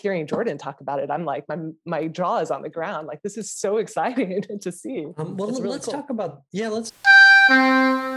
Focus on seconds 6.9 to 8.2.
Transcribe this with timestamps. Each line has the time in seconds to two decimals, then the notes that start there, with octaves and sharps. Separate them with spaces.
7.06 G5
7.49 C4